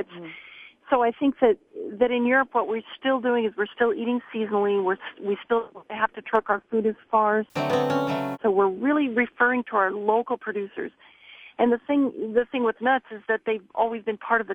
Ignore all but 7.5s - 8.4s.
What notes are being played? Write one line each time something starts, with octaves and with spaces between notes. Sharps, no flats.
D3 F#3 A3 C4
B3 C4
C#4
C#3 F#3 A3